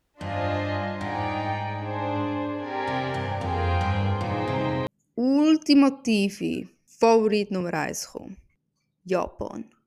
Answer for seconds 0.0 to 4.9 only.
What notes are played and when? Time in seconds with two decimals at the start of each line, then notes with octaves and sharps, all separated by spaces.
0.20 G2 D4 F4 C5 D#5 G#5
1.01 G#2 D#4 G#4 D5 G5
1.81 D4 G#4 C5
2.61 C4 G4 A#4 D5 G#5
2.87 C3
3.14 G2
3.41 F2 A#3 F4 G#4 C5 G5
3.81 G2
4.21 A#2 D#4 G#4 C5 G5
4.48 C3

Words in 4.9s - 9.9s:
ultimative Favorit Nummer 1 gekommen. Japan.